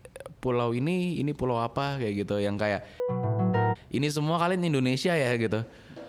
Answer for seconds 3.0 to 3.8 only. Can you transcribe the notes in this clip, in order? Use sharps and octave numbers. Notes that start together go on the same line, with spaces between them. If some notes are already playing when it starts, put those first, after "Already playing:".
Already playing: B4
B2 F#3
A2
F#3
A2 A#4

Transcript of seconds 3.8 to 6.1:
ini semua kalian Indonesia ya gitu.